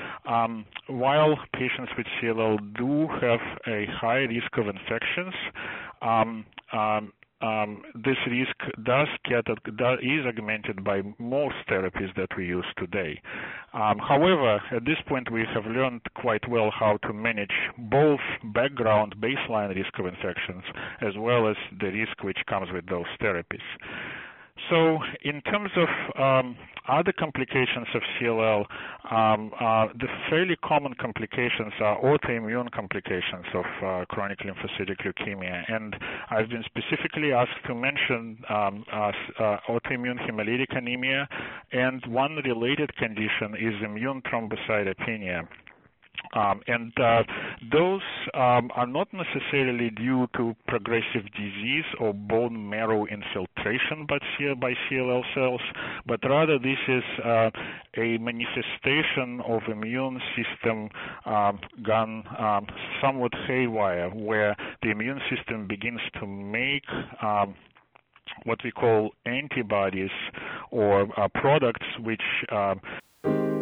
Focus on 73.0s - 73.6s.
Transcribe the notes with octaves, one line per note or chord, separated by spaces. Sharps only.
D#3 G#3 C4 G4